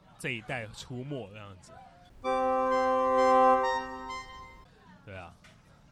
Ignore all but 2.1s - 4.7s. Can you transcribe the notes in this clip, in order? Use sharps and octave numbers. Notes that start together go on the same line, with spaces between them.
C4 G4 D6
C6
C6
A#5
C6